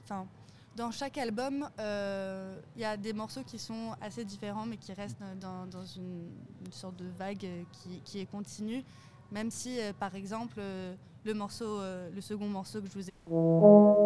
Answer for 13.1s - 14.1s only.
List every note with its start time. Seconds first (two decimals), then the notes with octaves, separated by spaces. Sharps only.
13.29 E3
13.61 G#3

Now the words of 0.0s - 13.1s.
Enfin, dans chaque album, euh, il y a des morceaux qui sont assez différents, mais qui restent dans, dans une, une sorte de vague euh, qui, qui est continue. Même si, euh, par exemple, euh, le, morceau, euh, le second morceau que je vous